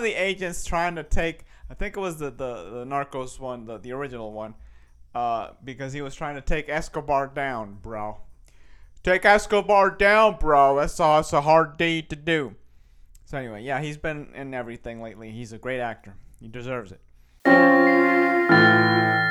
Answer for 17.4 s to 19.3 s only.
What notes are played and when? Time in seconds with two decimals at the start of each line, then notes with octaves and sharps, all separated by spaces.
17.45 F3 C4 C#4 F4 A#6
17.87 C7
18.49 A2 E3 F6 A6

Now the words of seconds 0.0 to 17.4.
of the agents trying to take. I think it was the the, the Narcos one, the the original one uh, because he was trying to take Escobar down, bro. Take Escobar down, bro. That's, a, that's a hard deed to do. So anyway, yeah, he's been in everything lately. He's a great actor. He deserves it.